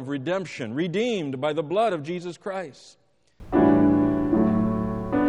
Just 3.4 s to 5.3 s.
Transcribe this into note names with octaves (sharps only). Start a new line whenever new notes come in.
A2 E3 G3 D4 F#4
A2 F#3 A3
B3 D4